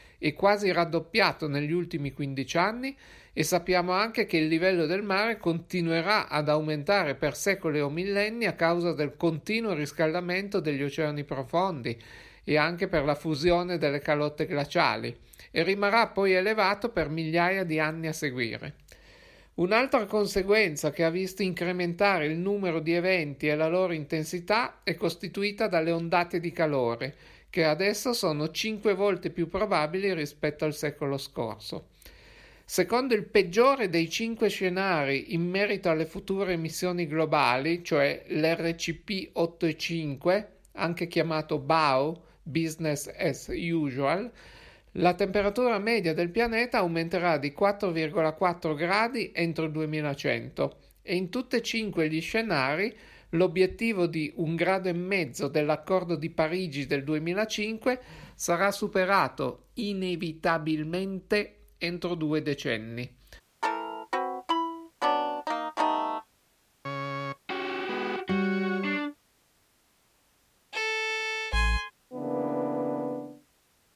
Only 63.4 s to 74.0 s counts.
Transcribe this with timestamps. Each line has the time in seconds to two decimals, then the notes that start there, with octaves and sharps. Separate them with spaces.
63.63 E3 A3 A4 A#4
64.13 C4 F#4 B4
64.49 E4 B5
65.02 F#3 B3 C#4 D4
65.47 A#3 D#4
65.77 G3 A3 B3 D#4
66.85 C#3 C#5
67.50 C#4 F#4 G4
67.89 G#3 B3
68.29 G3 F#4 C#5
68.84 D4
70.74 A4
71.53 A1 G#5 C6
72.14 C#3 E3 A#3 B3 D4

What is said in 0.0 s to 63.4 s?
è quasi raddoppiato negli ultimi 15 anni e sappiamo anche che il livello del mare continuerà ad aumentare per secoli o millenni a causa del continuo riscaldamento degli oceani profondi e anche per la fusione delle calotte glaciali e rimarrà poi elevato per migliaia di anni a seguire. Un'altra conseguenza che ha visto incrementare il numero di eventi e la loro intensità è costituita dalle ondate di calore, che adesso sono cinque volte più probabili rispetto al secolo scorso. Secondo il peggiore dei cinque scenari in merito alle future emissioni globali, cioè l'RCP 8,5, anche chiamato BAO, Business as Usual, la temperatura media del pianeta aumenterà di 4,4 gradi entro il 2100 e in tutti e cinque gli scenari l'obiettivo di un grado e mezzo dell'accordo di Parigi del 2005 sarà superato inevitabilmente entro due decenni.